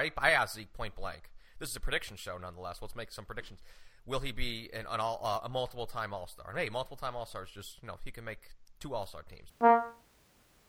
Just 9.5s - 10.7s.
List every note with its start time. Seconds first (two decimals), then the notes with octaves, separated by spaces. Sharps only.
9.63 A#3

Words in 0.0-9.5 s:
I, I asked Zeke point blank. This is a prediction show, nonetheless. Let's make some predictions. Will he be an, an all, uh, a multiple time All Star? Hey, multiple time All Stars, just you know, he can make two All Star teams,